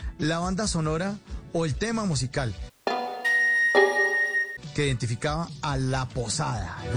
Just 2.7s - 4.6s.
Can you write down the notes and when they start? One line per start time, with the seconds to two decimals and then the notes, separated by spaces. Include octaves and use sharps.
2.87 B3 F4
3.25 A#6
3.75 G4 G#4 D5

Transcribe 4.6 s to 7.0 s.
que identificaba a La Posada.